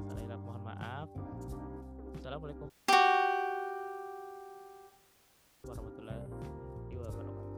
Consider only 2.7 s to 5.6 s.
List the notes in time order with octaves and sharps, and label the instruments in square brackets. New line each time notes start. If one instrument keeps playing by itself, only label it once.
[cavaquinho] F#4 G4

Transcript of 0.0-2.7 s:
saya mohon maaf assalamualaikum